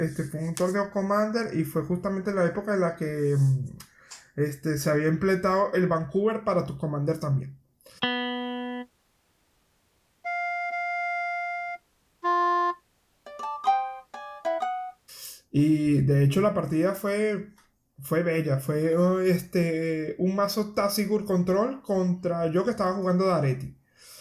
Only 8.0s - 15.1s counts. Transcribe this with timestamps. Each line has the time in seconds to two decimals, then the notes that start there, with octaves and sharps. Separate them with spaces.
8.03 B3
10.25 F5
10.72 F5
12.24 F4
13.26 D5
13.39 D5 A5
13.64 C5 G5 C6 D#6
14.14 D5 G#5
14.45 E4 F#5
14.60 F#5 D#6